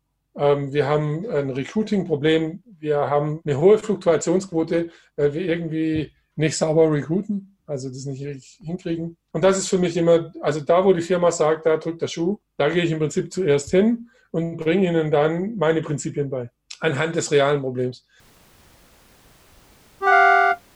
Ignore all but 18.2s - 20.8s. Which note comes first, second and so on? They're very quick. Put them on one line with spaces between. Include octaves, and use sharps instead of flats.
G4 F#5 F5